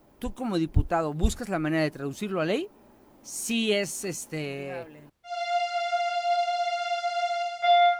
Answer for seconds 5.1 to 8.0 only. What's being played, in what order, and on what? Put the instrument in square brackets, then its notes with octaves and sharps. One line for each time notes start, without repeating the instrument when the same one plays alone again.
[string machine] F5
[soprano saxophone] F5